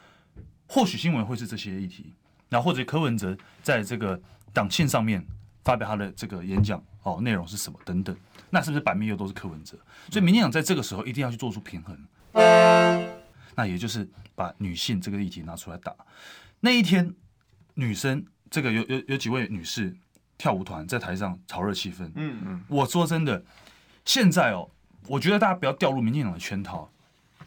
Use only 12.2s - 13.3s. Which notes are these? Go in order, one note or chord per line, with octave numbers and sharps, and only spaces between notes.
F3 A3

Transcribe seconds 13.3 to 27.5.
那也就是把女性这个议题拿出来打。那一天，女生这个有有有几位女士跳舞团在台上炒热气氛。嗯嗯，我说真的，现在哦，我觉得大家不要掉入民进党的圈套。